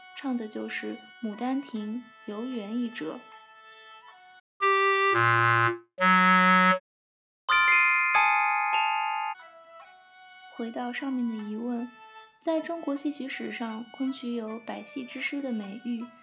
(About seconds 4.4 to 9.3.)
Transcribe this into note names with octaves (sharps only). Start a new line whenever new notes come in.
G4
A#2
F#3
C6 D#6 F6 A6 D7
C7 D#7
G#5 A5 D#6 G#6 C#7 D#7
A5 F7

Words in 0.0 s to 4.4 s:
唱的就是《牡丹亭》游园一折。